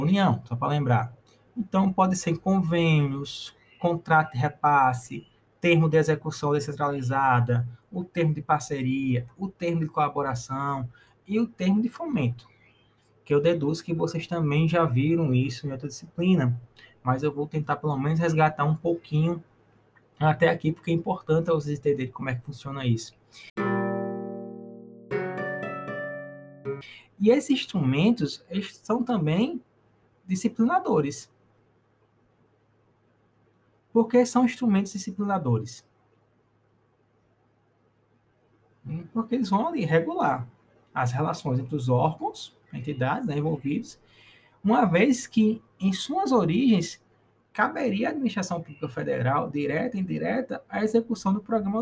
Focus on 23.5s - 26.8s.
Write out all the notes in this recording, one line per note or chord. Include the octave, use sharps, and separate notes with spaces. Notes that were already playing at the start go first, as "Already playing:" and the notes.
A#2 G3 D5
C#3 F#3 C#5
D5
E5
D5
C#3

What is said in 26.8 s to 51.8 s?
E esses instrumentos, eles são também disciplinadores. Porque são instrumentos disciplinadores. Porque eles vão ali regular as relações entre os órgãos, entidades né, envolvidos, uma vez que, em suas origens, caberia à administração pública federal, direta e indireta, a execução do programa